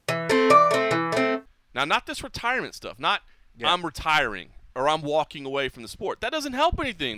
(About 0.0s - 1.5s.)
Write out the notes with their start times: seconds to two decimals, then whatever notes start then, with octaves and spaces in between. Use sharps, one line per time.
0.09 E3
0.30 A3 C4
0.50 E3 D5
0.71 A3 C4
0.91 E3
1.12 A3 C4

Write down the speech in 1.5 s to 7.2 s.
"Now, not this retirement stuff. Not Yeah. I'm retiring or I'm walking away from the sport. That doesn't help anything.